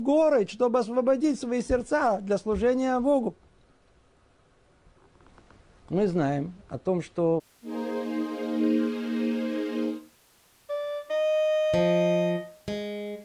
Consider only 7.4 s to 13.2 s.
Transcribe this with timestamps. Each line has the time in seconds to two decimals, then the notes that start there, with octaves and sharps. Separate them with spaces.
7.61 A#3 D#4 G#4 C5
10.69 D5
11.10 D#5
11.74 F3
12.68 G#3